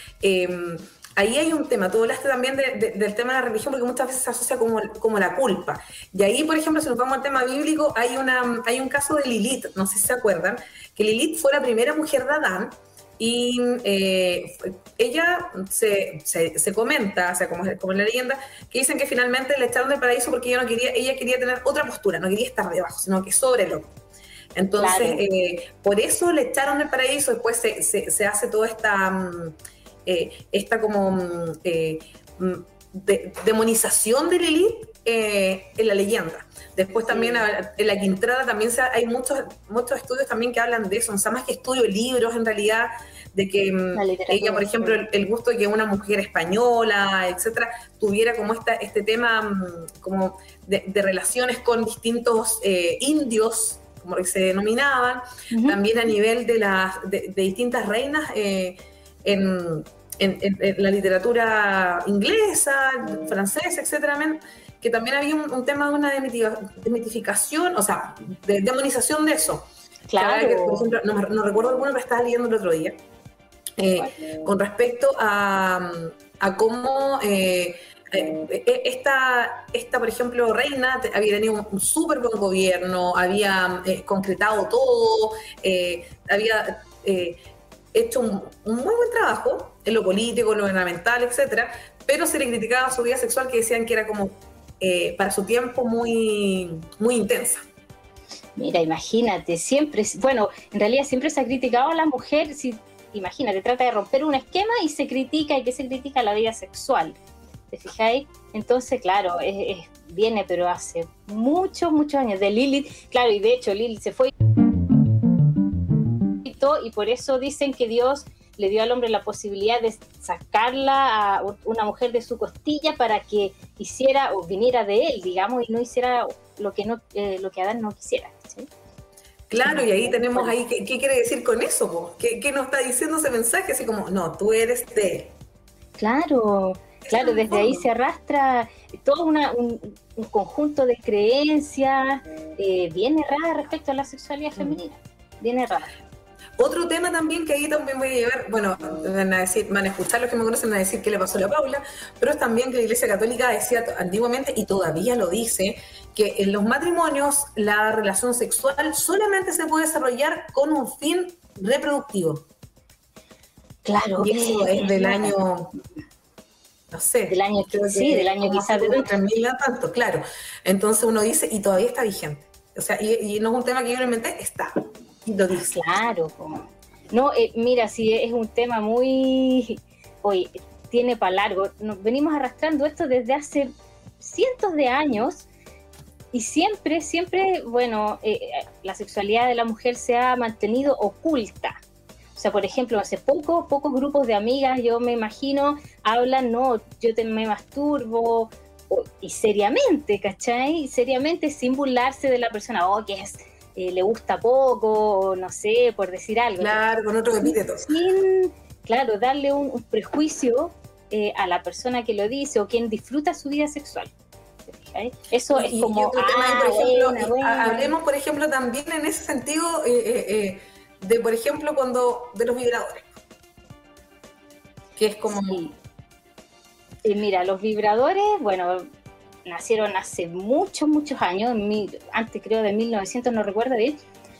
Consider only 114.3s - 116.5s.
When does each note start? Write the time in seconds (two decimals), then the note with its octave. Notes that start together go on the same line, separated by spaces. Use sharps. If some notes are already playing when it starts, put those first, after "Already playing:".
114.40 A2
114.57 G3 A#3 D4
114.73 F2
114.89 D3 A3 C4
115.06 A2
115.23 F3 A#3
115.39 D3
115.56 G3 D4
115.72 F2
115.88 C3 D#3 A3
116.05 A#2
116.21 G3 D4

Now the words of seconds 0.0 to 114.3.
eh, ahí hay un tema, tú hablaste también del tema de la religión porque muchas veces se asocia como, como la culpa. Y ahí, por ejemplo, si nos vamos al tema bíblico, hay, una, hay un caso de Lilith, no sé si se acuerdan, que Lilith fue la primera mujer de Adán y eh, ella se, se, comenta, o sea, como, como en la leyenda, que dicen que finalmente le echaron del paraíso porque ella no quería, ella quería tener otra postura, no quería estar debajo, sino que sobre el otro. Entonces, eh, por eso le echaron del paraíso, después se, se hace toda esta... Mm, eh, esta como mm, eh, mm, demonización de Lilith eh, en la leyenda. Después también en la Quintrada también hay muchos, muchos estudios también que hablan de eso, o sea, más que estudios, libros en realidad, de que mm, ella, por ejemplo, el, gusto de que una mujer española, etcétera, tuviera como esta, este tema como de, relaciones con distintos indios, como que se denominaban, también a nivel de, las de, distintas reinas en, la literatura inglesa, francesa, etcétera, que también había un, tema de una demitificación, o sea, de demonización de eso. Claro. por ejemplo, no, recuerdo alguno, pero estaba leyendo el otro día, eh, con respecto a, cómo eh, eh, esta, esta, por ejemplo, reina había tenido un, súper buen gobierno, había concretado todo, había hecho un, muy buen trabajo lo político, lo gubernamental, etcétera, pero se le criticaba su vida sexual que decían que era como eh, para su tiempo muy, muy intensa. Mira, imagínate, siempre, bueno, en realidad siempre se ha criticado a la mujer, si, imagínate, trata de romper un esquema y se critica, y que se critica la vida sexual. ¿Te fijáis? Entonces, claro, viene, pero hace muchos, muchos años, de Lilith, claro, y de hecho Lilith se fue